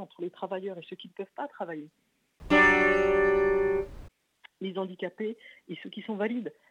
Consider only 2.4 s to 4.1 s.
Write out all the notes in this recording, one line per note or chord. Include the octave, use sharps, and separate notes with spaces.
F#3 G3 D4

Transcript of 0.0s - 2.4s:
entre les travailleurs et ceux qui ne peuvent pas travailler,